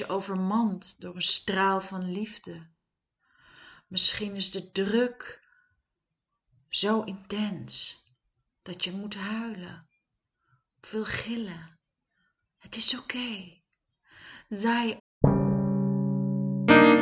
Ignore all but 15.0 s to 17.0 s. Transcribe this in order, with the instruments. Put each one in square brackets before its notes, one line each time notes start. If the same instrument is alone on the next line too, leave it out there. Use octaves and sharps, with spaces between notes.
[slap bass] C#3 G3
[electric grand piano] A#3 D4 D#4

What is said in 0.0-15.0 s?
je overmand door een straal van liefde. Misschien is de druk zo intens dat je moet huilen of wil gillen. Het is oké. Zij